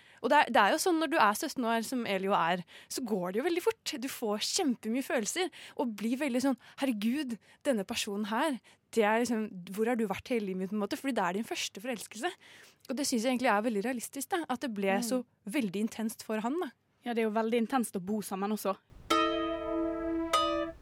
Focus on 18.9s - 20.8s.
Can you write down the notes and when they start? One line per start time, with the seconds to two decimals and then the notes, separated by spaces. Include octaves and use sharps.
19.10 E4 A4 D#5
20.33 D5 D#6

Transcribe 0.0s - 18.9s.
Og det er, det er jo sånn når du er 17 år, som Elio er, så går det jo veldig fort. Du får kjempemye følelser og blir veldig sånn Herregud, denne personen her, det er liksom, hvor har du vært hele livet mitt? på en måte? Fordi det er din første forelskelse. Og det syns jeg egentlig er veldig realistisk. da, At det ble Mm. så veldig intenst for han. da. Ja, det er jo veldig intenst å bo sammen også.